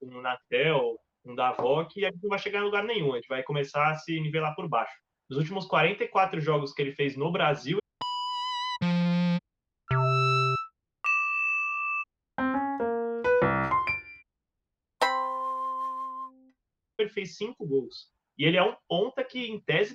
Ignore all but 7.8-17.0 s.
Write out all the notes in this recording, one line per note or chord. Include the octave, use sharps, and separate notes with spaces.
B5
F3
C3 E6
D6 E7
C4
C#4
A#3
B4
C2
C6
D7
C4 B5 C6